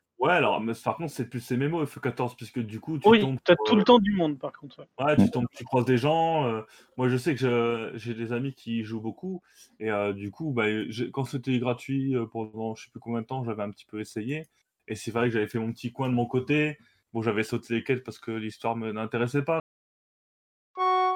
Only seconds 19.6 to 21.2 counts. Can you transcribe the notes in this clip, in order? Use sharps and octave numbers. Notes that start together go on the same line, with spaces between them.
F#4 C#6